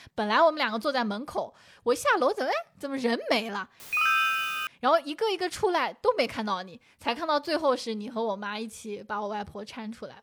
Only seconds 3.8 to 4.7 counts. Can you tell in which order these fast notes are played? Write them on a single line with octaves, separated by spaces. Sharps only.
D#7 D#6 E6 G6